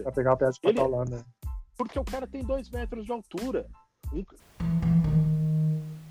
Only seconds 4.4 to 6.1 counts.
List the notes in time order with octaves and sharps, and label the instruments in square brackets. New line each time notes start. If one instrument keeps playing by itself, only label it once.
[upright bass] E3
E3
D#3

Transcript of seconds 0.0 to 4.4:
Pra pegar o pé de ele... lá, né? Porque o cara tem dois metros de altura. Um,